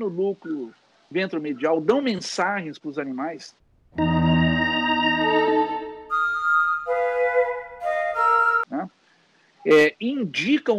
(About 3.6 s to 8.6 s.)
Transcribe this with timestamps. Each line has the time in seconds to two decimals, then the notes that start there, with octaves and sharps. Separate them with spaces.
3.98 E2 D#4 A#5
5.20 A4
6.11 D#6 F6
6.86 B4 F5 G#5
7.82 D#5 F5
8.15 A#4 E6 F6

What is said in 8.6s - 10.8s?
né? é, indicam